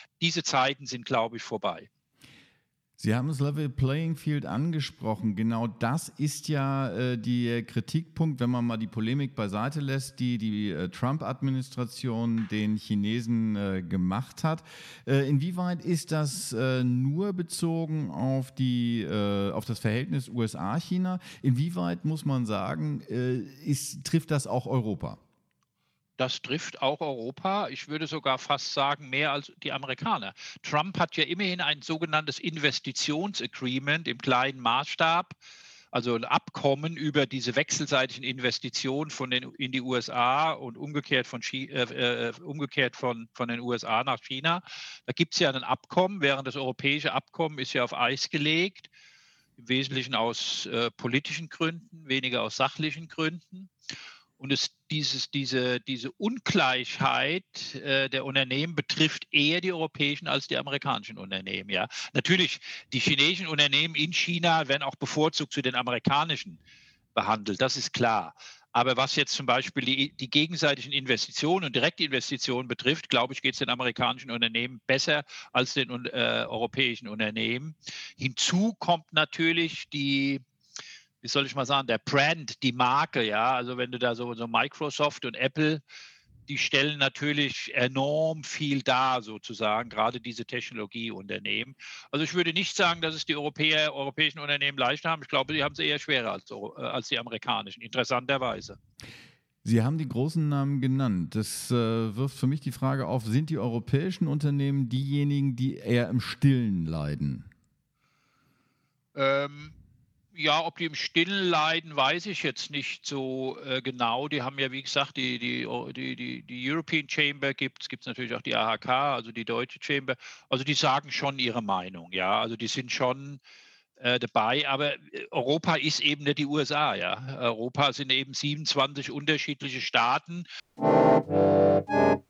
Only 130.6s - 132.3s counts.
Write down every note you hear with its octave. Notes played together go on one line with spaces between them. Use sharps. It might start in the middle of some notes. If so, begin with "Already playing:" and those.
C3 D#3 E3 A3 C4 D4
G2 D3 E3
F#2 C3 G#3 D4 G#5